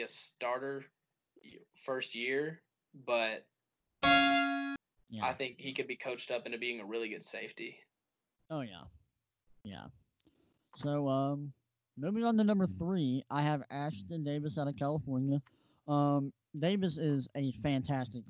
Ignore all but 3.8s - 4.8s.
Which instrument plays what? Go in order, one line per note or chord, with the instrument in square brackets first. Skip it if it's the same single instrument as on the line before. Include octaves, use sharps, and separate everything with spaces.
[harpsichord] C#4 [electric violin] F5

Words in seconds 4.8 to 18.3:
yeah. I think he could be coached up into being a really good safety. Oh yeah, yeah. So um, moving on to number three, I have Ashtyn Davis out of California. Um, Davis is a fantastic